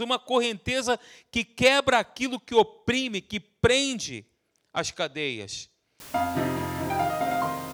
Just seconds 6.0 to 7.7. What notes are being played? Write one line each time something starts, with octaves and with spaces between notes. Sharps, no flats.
F2 F5
C3 F3 D#4
F2
C3 F3 D#4
G5
D#3 F5
D#5
C4 D#4 F5
F5
D#3 C6